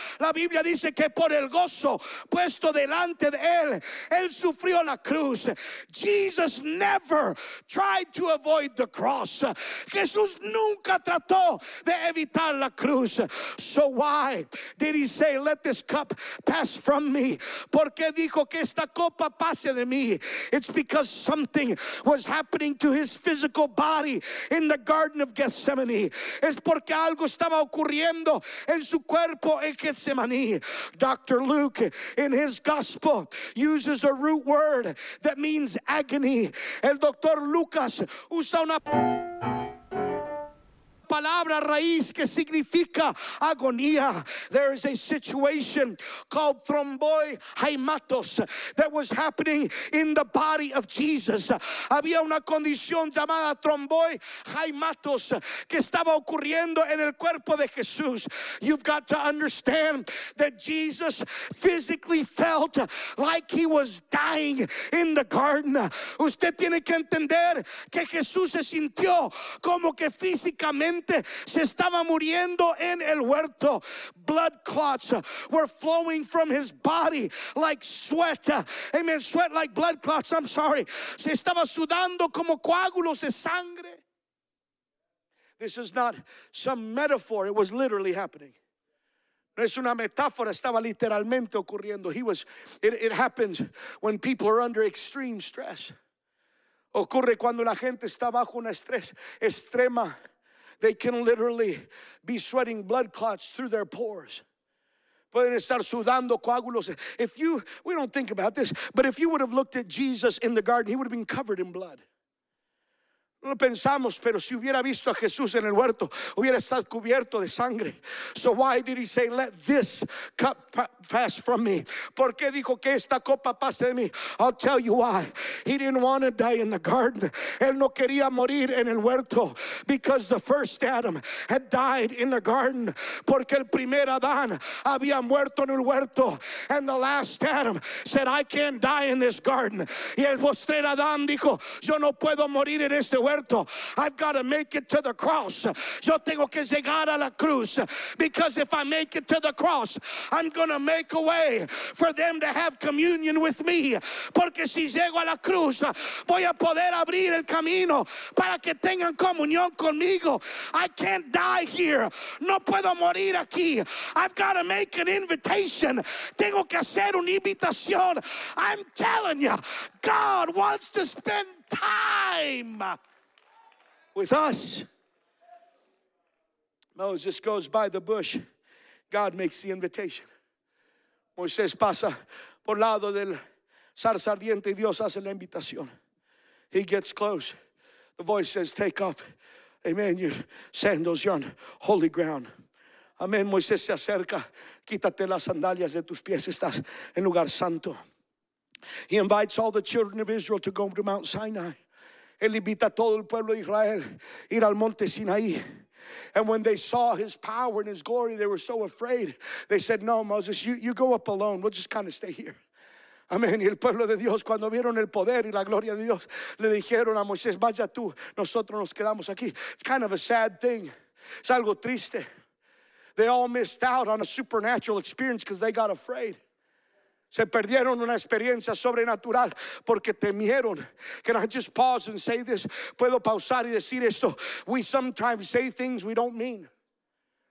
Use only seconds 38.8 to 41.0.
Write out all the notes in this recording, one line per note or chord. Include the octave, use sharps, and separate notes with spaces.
D4
B2 G#3 B3 F4
C#2 B2 G#3 B3
F#2 C#3 G#3 F#4
D4
D4